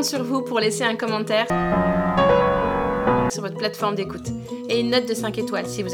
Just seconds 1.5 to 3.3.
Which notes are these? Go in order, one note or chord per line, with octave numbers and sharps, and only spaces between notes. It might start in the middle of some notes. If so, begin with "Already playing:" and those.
Already playing: F3 D#5 F#5
F#2
C#2 C#5
B4
C#5
A#3
B2 B4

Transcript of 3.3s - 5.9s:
sur votre plateforme d'écoute et une note de 5 étoiles si vous